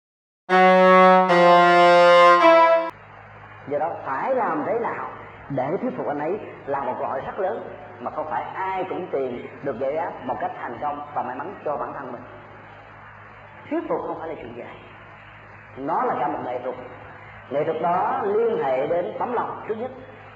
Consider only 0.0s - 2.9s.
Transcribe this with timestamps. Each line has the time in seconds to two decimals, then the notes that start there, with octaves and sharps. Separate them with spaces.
0.50 F#3
1.30 F3
2.41 E4